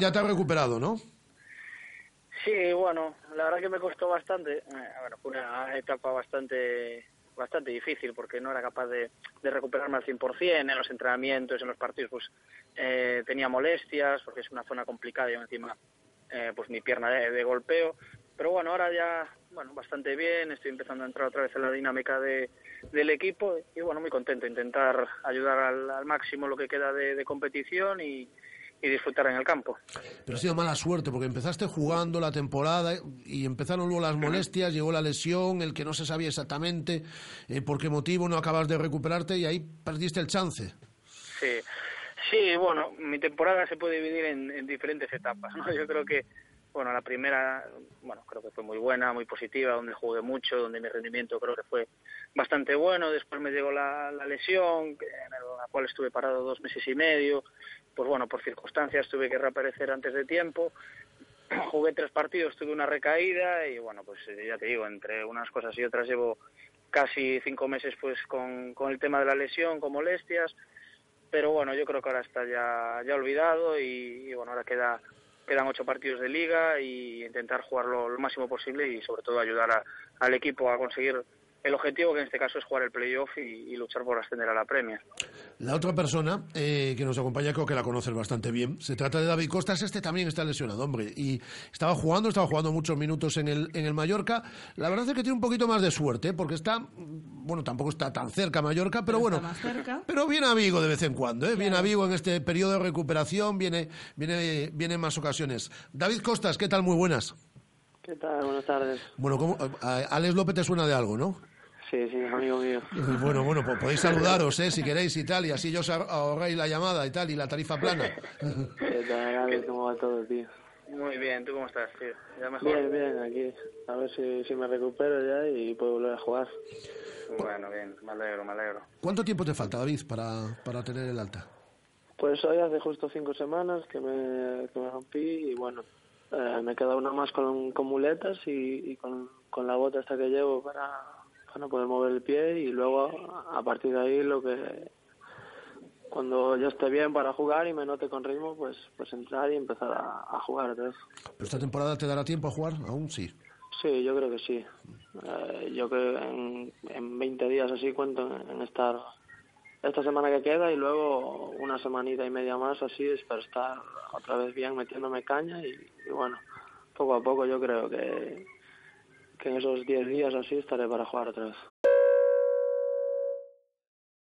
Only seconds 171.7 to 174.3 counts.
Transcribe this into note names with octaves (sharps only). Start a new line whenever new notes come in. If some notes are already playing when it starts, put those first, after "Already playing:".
B4 C#5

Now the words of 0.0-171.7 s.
ya te has recuperado, ¿no? Sí, bueno, la verdad que me costó bastante. Eh, bueno, fue una etapa bastante bastante difícil porque no era capaz de, de recuperarme al 100% en los entrenamientos, en los partidos, pues eh, tenía molestias porque es una zona complicada y encima eh, pues mi pierna de, golpeo. Pero bueno, ahora ya, bueno, bastante bien, estoy empezando a entrar otra vez en la dinámica de, del equipo y bueno, muy contento, intentar ayudar al, al máximo lo que queda de competición y, y disfrutar en el campo. Pero ha sido mala suerte porque empezaste jugando la temporada y empezaron luego las molestias, llegó la lesión, el que no se sabía exactamente eh, por qué motivo no acabas de recuperarte y ahí perdiste el chance. Sí, sí, bueno, mi temporada se puede dividir en, en diferentes etapas, ¿no? Yo creo que, bueno, la primera, bueno, creo que fue muy buena, muy positiva, donde jugué mucho, donde mi rendimiento creo que fue bastante bueno. Después me llegó la, la lesión, en la cual estuve parado dos meses y medio. Pues bueno, por circunstancias tuve que reaparecer antes de tiempo. Jugué tres partidos, tuve una recaída y bueno, pues eh, ya te digo, entre unas cosas y otras llevo casi cinco meses pues con, con el tema de la lesión, con molestias pero bueno, yo creo que ahora está ya, ya olvidado y, bueno, ahora queda, quedan ocho partidos de liga y intentar jugarlo lo máximo posible y sobre todo ayudar al equipo a conseguir el objetivo que en este caso es jugar el playoff y, y luchar por ascender a la Premier. La otra persona eh, que nos acompaña creo que la conoces bastante bien. Se trata de David Costas. Este también está lesionado, hombre. Y estaba jugando, estaba jugando muchos minutos en el, en el Mallorca. La verdad es que tiene un poquito más de suerte, ¿eh? porque está, bueno, tampoco está tan cerca Mallorca, pero, bueno. Está más cerca. Pero viene a Vigo de vez en cuando, ¿eh? Viene a Vigo en este periodo de recuperación, viene, viene, viene en más ocasiones. David Costas, ¿qué tal? Muy buenas. ¿Qué tal? Buenas tardes. Bueno, ¿cómo, a Alex López te suena de algo, ¿no? Sí, sí, amigo mío. Bueno, bueno, pues podéis saludaros, ¿eh? Si queréis y tal, y así yo os ahor- ahorráis la llamada y tal, y la tarifa plana. ¿Qué tal, Alex? ¿Cómo va todo, tío? Muy bien, ¿tú cómo estás, tío? ¿Ya mejor? Bien, bien, aquí. A ver si, si me recupero ya y puedo volver a jugar. Bueno, bien, me alegro, me alegro. ¿Cuánto tiempo te falta, David, para, para tener el alta? Pues hoy hace justo cinco semanas que me, que me rompí y bueno, eh, me queda una más con, con muletas y, y con, con la bota esta que llevo para, para poder mover el pie y luego a partir de ahí lo que cuando ya esté bien para jugar y me note con ritmo pues pues entrar y empezar a, a jugar vez. ¿Pero esta temporada te dará tiempo a jugar? Aún sí. Sí, yo creo que sí. Eh, yo creo que en, en 20 días así cuento en, en estar esta semana que queda y luego una semanita y media más así es para estar otra vez bien metiéndome caña y, y bueno, poco a poco yo creo que, que en esos 10 días así estaré para jugar otra vez.